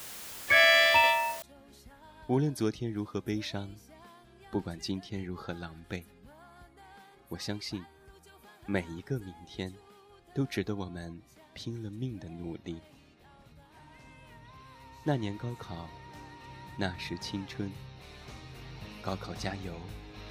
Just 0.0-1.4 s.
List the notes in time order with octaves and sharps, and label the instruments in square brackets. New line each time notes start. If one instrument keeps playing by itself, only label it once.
[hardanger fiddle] D5 E5 [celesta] G#6 C#7
[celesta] A#5 E7